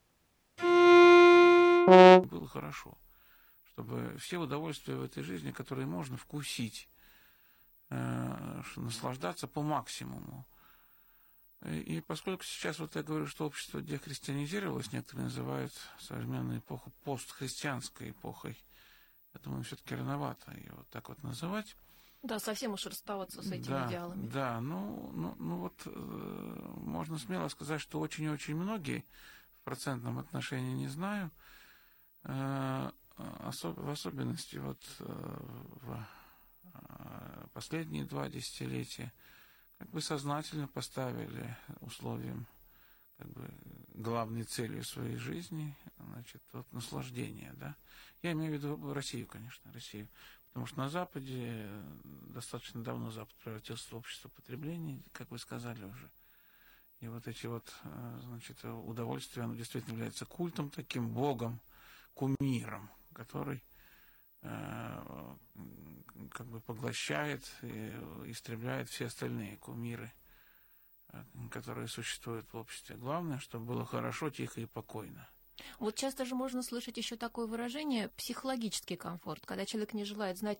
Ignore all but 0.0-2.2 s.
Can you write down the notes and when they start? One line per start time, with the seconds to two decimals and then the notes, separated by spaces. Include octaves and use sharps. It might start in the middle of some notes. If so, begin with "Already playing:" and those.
0.63 F4
1.87 F#3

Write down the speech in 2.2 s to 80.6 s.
было хорошо, чтобы все удовольствия в этой жизни, которые можно вкусить, Э, наслаждаться по максимуму. И поскольку сейчас вот я говорю, что общество дехристианизировалось, некоторые называют современную эпоху постхристианской эпохой, я думаю, все-таки рановато ее вот так вот называть. Да, совсем уж расставаться с этими да, идеалами. Да, ну, ну, ну вот э, можно смело сказать, что очень и очень многие в процентном отношении не знаю, э, особ, в особенности вот э, в Э, последние два десятилетия как бы сознательно поставили условием как бы главной целью своей жизни, значит, вот наслаждение, да. Я имею в виду Россию, конечно, Россию. Потому что на Западе достаточно давно Запад превратился в общество потребления, как вы сказали уже. И вот эти вот, э, значит, удовольствия, оно действительно является культом, таким богом, кумиром, который Э, как бы поглощает и истребляет все остальные кумиры, э, которые существуют в обществе. Главное, чтобы было хорошо, тихо и покойно. Вот часто же можно слышать еще такое выражение психологический комфорт, когда человек не желает знать